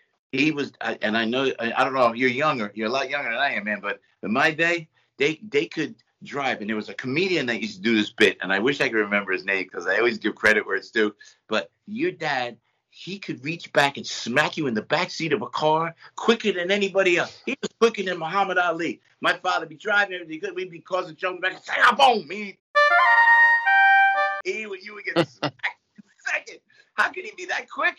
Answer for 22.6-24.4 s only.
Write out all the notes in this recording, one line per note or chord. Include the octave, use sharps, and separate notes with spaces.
D5
F5
C6
A#5
A#5
A#5
G5
D5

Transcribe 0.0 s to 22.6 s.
he was, and I know I don't know. You're younger, you're a lot younger than I am, man. But in my day, they they could drive, and there was a comedian that used to do this bit, and I wish I could remember his name because I always give credit where it's due. But your dad he could reach back and smack you in the back seat of a car quicker than anybody else. He was quicker than Muhammad Ali. My father be driving, he could we'd be causing jumping back say, ah, boom, he,